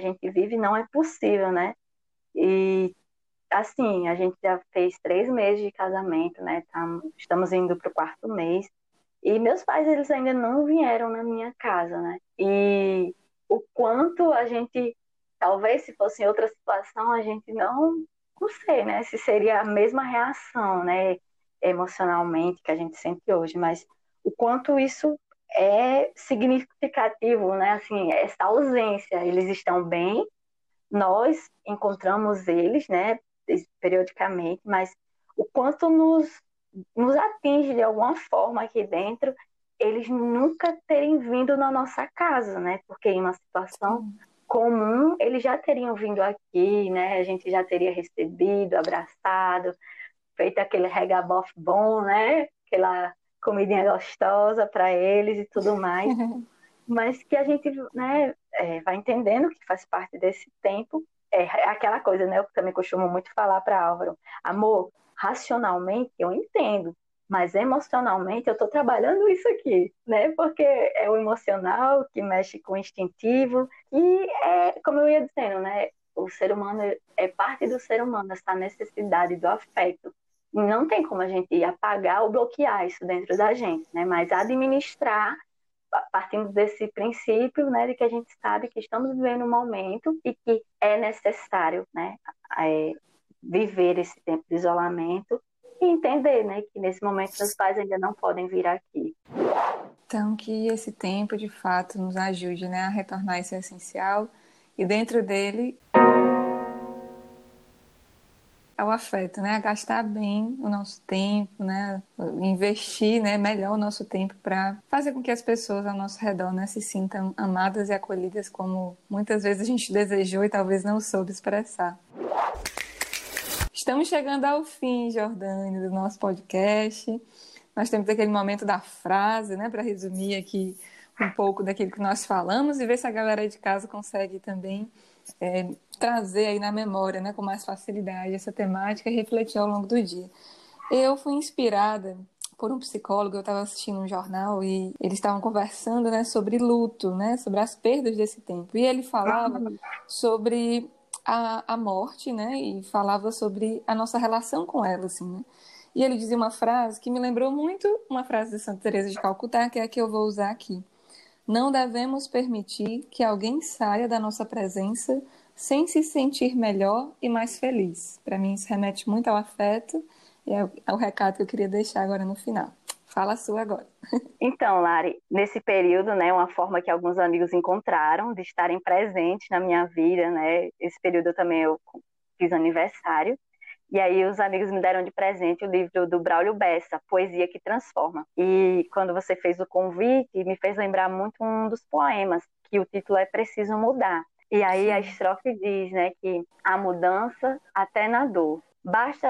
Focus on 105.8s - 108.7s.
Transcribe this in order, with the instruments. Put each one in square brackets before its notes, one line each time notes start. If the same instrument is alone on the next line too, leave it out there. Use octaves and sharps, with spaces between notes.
[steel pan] A#3 B3 F#4 C5 D#5 A#5